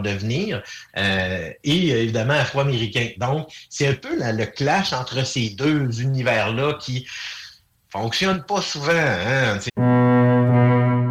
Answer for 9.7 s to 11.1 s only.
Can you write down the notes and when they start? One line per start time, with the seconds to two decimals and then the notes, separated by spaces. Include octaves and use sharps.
9.79 B2
10.52 B2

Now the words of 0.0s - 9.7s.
devenir, euh, et euh, évidemment afro-américain. Donc, c'est un peu le clash entre ces deux univers-là qui fonctionne pas souvent. Hein?